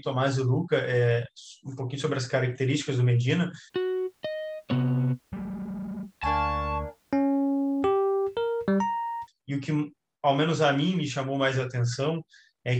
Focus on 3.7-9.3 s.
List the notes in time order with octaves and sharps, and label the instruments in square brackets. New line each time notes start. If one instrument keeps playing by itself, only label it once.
[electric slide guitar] F#4
D#5
C3 B3 C#5
[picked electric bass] F#3 G3 A3
[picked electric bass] D2 [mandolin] A#3 D4 G#5 [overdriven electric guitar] A5 [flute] C#6
[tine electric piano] C#4
G4
A#4
G3
A#5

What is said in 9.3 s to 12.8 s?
e o que, ao menos a mim, me chamou mais atenção é